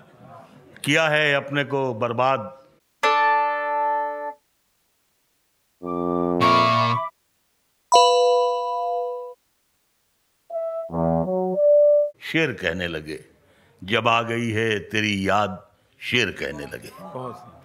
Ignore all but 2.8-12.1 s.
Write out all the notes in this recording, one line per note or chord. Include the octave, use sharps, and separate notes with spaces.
D4 A4
F2 D6
A#2 A#4 E5 B5 C#6 D6
B4 F5 B5
E5
E2
F#3
D5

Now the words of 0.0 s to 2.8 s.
किया है अपने को बर्बाद